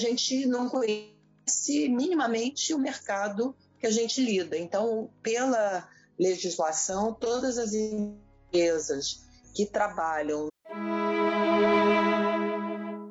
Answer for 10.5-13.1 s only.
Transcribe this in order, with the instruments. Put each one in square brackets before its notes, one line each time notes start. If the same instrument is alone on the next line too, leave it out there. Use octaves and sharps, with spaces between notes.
[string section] G#3 E4